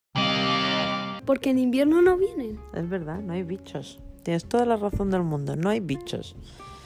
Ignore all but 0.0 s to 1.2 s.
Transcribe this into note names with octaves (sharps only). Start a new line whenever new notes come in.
D#2 C3 G3 C4 D#5 F5 D6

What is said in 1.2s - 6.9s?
Porque en invierno no vienen. Es verdad, no hay bichos. Tienes toda la razón del mundo, no hay bichos.